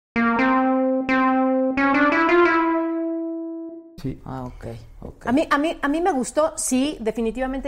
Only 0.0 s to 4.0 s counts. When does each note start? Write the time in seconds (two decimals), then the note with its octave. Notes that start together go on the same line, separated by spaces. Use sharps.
0.16 A#3
0.39 C4
1.09 C4
1.77 C#4
1.94 D4
2.12 E4
2.29 F4
2.45 E4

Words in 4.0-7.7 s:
Sí. Ah, ok, ok. A mí, a, mí, a mí me gustó, sí, definitivamente